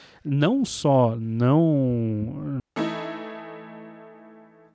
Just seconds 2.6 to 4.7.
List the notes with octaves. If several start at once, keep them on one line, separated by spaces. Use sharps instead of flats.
E3 A3 D#4 E4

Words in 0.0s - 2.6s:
não só não,